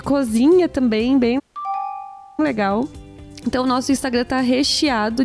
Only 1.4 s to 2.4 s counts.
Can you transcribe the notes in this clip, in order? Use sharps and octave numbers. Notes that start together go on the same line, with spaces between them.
D6
G5
G#5